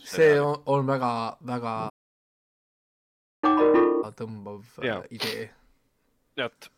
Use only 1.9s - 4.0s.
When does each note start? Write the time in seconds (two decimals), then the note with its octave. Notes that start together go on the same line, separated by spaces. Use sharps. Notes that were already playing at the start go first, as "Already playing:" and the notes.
3.43 D#4 C#5 F#5 G5 A#5 D6
3.57 F#4 A#4 D5 D#5 A#5 B5
3.74 C#4 E4 F4 A4 B5 C#6